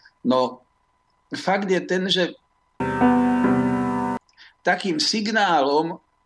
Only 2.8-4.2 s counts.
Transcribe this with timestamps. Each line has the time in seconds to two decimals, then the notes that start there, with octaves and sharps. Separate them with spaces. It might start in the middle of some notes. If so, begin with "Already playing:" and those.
Already playing: E2 C3 G3
3.01 B3
3.44 E2 C3 G3